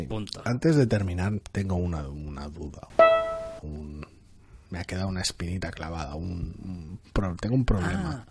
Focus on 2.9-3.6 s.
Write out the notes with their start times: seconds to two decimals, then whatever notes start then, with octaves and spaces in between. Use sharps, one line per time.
2.99 E5